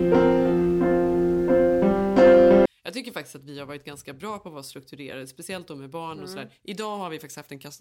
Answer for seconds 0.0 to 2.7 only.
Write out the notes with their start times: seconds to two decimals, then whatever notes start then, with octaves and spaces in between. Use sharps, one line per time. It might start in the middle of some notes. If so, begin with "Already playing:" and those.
Already playing: F3 C4
0.12 C4 A#4
0.45 F3
0.80 C4 F4 C5
1.14 F3
1.48 C4 F4 C5
1.82 G3
2.16 C4 F4 C5
2.50 G3